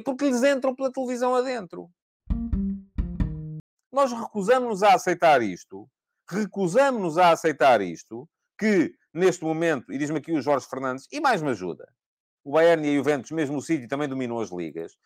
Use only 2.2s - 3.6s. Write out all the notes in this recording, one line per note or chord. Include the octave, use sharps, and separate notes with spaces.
A#3
G3
F3
D#3